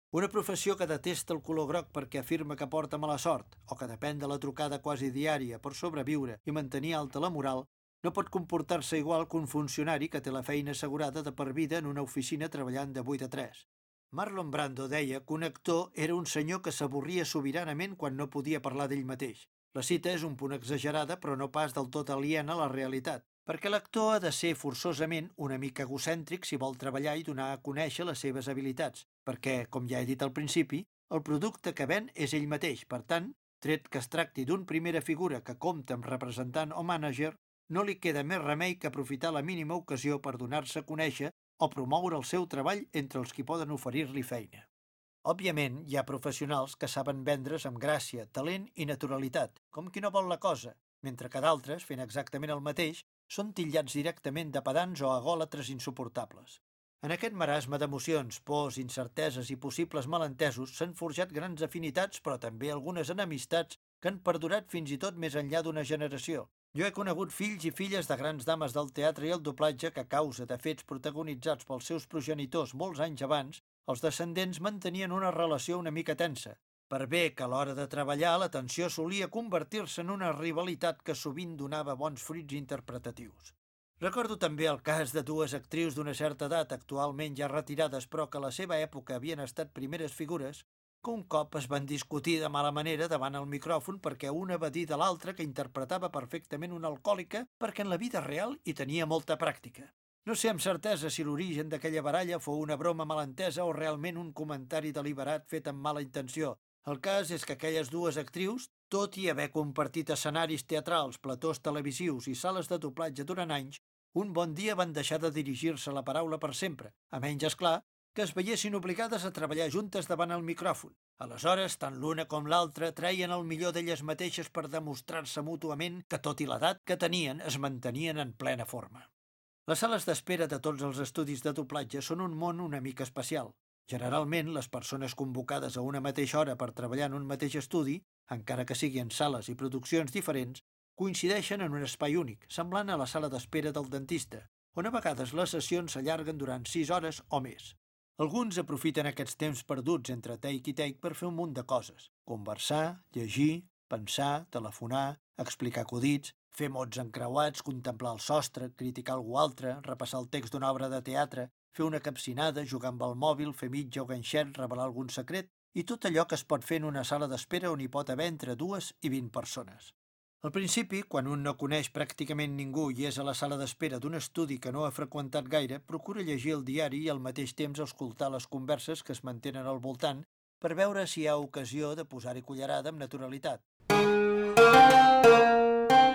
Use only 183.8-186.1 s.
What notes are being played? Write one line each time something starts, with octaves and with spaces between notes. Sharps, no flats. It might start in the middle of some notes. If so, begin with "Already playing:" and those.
G#3
A#3
C4
C4
A#3
C4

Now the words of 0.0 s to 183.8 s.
Una professió que detesta el color groc perquè afirma que porta mala sort, o que depèn de la trucada quasi diària per sobreviure i mantenir alta la moral, no pot comportar-se igual que un funcionari que té la feina assegurada de per vida en una oficina treballant de 8 a 3. Marlon Brando deia que un actor era un senyor que s'avorria sobiranament quan no podia parlar d'ell mateix. La cita és un punt exagerada, però no pas del tot aliena a la realitat, perquè l'actor ha de ser forçosament una mica egocèntric si vol treballar i donar a conèixer les seves habilitats, perquè, com ja he dit al principi, el producte que ven és ell mateix, per tant, tret que es tracti d'un primera figura que compta amb representant o mànager, no li queda més remei que aprofitar la mínima ocasió per donar-se a conèixer o promoure el seu treball entre els qui poden oferir-li feina. Òbviament, hi ha professionals que saben vendre's amb gràcia, talent i naturalitat, com qui no vol la cosa, mentre que d'altres, fent exactament el mateix, són titllats directament de pedants o agòlatres insuportables. En aquest marasme d'emocions, pors, incerteses i possibles malentesos s'han forjat grans afinitats, però també algunes enemistats que han perdurat fins i tot més enllà d'una generació. Jo he conegut fills i filles de grans dames del teatre i el doblatge que, a causa de fets protagonitzats pels seus progenitors molts anys abans, els descendents mantenien una relació una mica tensa, per bé que a l'hora de treballar la tensió solia convertir-se en una rivalitat que sovint donava bons fruits interpretatius. Recordo també el cas de dues actrius d'una certa edat actualment ja retirades però que a la seva època havien estat primeres figures, que un cop es van discutir de mala manera davant el micròfon perquè una va dir de l'altra que interpretava perfectament una alcohòlica perquè en la vida real hi tenia molta pràctica. No sé amb certesa si l'origen d'aquella baralla fou una broma malentesa o realment un comentari deliberat fet amb mala intenció. El cas és que aquelles dues actrius, tot i haver compartit escenaris teatrals, platós televisius i sales de doblatge durant anys, un bon dia van deixar de dirigir-se la paraula per sempre, a menys, és clar, que es veiessin obligades a treballar juntes davant el micròfon. Aleshores, tant l'una com l'altra treien el millor d'elles mateixes per demostrar-se mútuament que, tot i l'edat que tenien, es mantenien en plena forma. Les sales d'espera de tots els estudis de doblatge són un món una mica especial. Generalment, les persones convocades a una mateixa hora per treballar en un mateix estudi, encara que siguin sales i produccions diferents, coincideixen en un espai únic, semblant a la sala d'espera del dentista, on a vegades les sessions s'allarguen durant 6 hores o més. Alguns aprofiten aquests temps perduts entre take i take per fer un munt de coses. Conversar, llegir, pensar, telefonar, explicar acudits, fer mots encreuats, contemplar el sostre, criticar algú altre, repassar el text d'una obra de teatre, fer una capcinada, jugar amb el mòbil, fer mitja o ganxet, revelar algun secret i tot allò que es pot fer en una sala d'espera on hi pot haver entre dues i vint persones. Al principi, quan un no coneix pràcticament ningú i és a la sala d'espera d'un estudi que no ha freqüentat gaire, procura llegir el diari i al mateix temps escoltar les converses que es mantenen al voltant per veure si hi ha ocasió de posar-hi cullerada amb naturalitat,